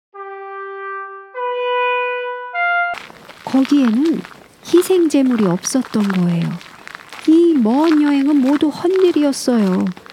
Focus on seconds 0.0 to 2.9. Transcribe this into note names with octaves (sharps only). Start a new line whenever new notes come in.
G4
B4
F5